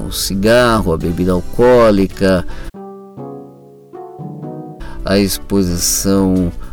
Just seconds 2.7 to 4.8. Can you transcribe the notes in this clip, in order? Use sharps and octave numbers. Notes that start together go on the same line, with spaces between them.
G3 G4
C#3 B3 F4 G#4 C#5
F4 F#4 A4
D3 E3 F#3 G#3
D#3 B3 D#4 F#4